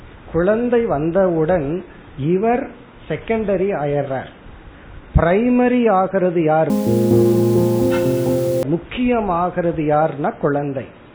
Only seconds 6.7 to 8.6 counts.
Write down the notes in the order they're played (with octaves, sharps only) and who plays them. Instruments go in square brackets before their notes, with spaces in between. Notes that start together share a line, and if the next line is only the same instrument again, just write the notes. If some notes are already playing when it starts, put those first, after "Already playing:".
Already playing: [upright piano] G#3 C4
A#2
A#2
F3
F3
C4
C3
C4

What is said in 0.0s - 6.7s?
குழந்தை வந்தவுடன் இவர் செகண்டரி ஆயிடுறார். பிரைமரி ஆகிறது யார்?